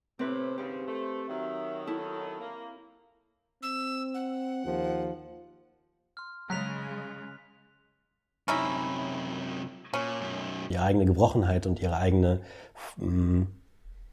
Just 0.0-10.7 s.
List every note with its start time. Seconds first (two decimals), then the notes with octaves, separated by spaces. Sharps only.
0.19 A2 C3 C4 B4
0.58 D#2 G#2 C#3 G4 C5
0.87 A3
1.28 D#3 F#3 E5
1.87 E4 A4
2.39 A#3
3.63 C4 E6
4.14 F#5
4.65 D#2 F3
6.17 C6 F6
6.50 C#3 F#3 G#3 F#6 B6 F7
8.48 F#2 C3 C#4 D#4 E4
9.94 A#2 C#4
10.21 F#2 B2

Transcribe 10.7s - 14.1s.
ihre eigene Gebrochenheit und ihre eigene mh,